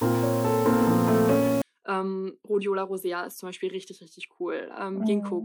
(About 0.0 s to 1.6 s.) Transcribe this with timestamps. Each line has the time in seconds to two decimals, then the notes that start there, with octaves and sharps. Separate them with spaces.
0.01 A#2 A#3 C4
0.23 C#5
0.45 A4
0.66 A#3 C4
0.77 B3
0.87 A#2 F3 A#3
1.08 A3
1.29 C#4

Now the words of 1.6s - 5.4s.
Ähm, Rhodiola rosea ist zum Beispiel richtig, richtig cool. Ähm, Ginkgo, mhm.